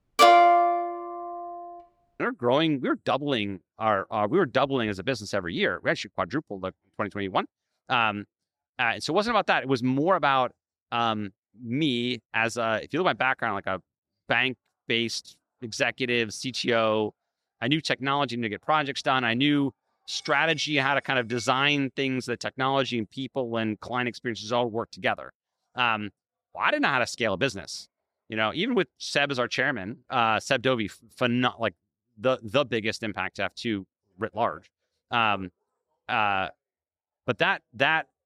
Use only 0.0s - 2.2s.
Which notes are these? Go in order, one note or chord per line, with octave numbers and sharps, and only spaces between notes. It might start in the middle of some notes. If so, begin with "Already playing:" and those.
F4 C5 D5 D6